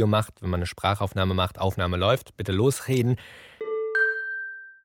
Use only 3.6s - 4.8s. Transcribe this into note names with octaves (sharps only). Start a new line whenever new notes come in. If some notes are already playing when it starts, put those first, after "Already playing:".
A4
G6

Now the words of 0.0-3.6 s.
macht. Wenn man eine Sprachaufnahme macht, Aufnahme läuft, bitte losreden.